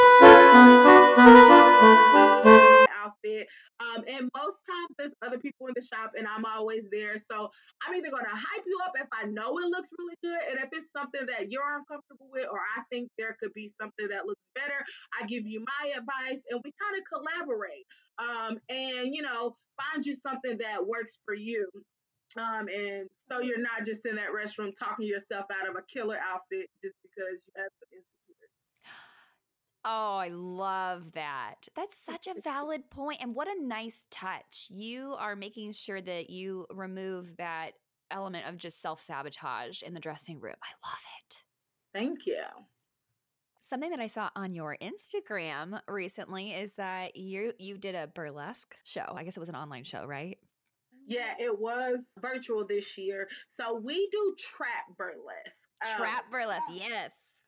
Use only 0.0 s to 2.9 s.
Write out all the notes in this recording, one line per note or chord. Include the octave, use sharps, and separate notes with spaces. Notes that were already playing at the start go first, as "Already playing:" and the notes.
Already playing: B4
C#4 F4 A4
B3
D4 F#4
B3 B4
A#4
B4
D4 F4
A3
D4 G4
A3 C5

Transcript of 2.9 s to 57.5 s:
outfit. Um, and most times there's other people in the shop and I'm always there. So I'm either going to hype you up if I know it looks really good. And if it's something that you're uncomfortable with, or I think there could be something that looks better, I give you my advice and we kind of collaborate. Um, and, you know, find you something that works for you. Um, and so you're not just in that restroom talking yourself out of a killer outfit just because you have some insecurity. Oh, I love that. That's such a valid point. And what a nice touch. You are making sure that you remove that element of just self sabotage in the dressing room. I love it. Thank you. Something that I saw on your Instagram recently is that you you did a burlesque show. I guess it was an online show, right? Yeah, it was virtual this year. So we do trap burlesque. Trap um, burlesque, yes